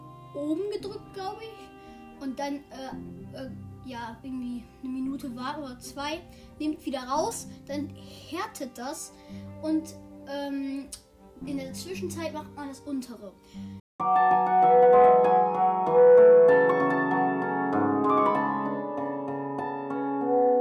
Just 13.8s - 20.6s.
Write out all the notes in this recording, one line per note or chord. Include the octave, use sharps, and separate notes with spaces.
F#3 D6
A5
F#3 G#5
F#5
E3 E5
F#5
G#3
E5
F#3 G#5
F#3
E3
A3
C#3 A5
C#6
C#3
A5
F#3
C#4
G#2
G#3
D6
C#6
B5
C#3 A5
D4
C#3
C#3
C#3 A5
C#4
B3